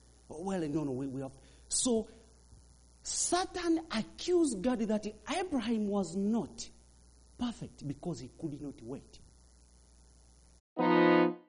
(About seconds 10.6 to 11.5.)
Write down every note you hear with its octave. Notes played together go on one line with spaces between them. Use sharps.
F3 B3 D#4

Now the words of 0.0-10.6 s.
Well, no, no, we, we have. So, Satan accused God that Abraham was not perfect because he could not wait.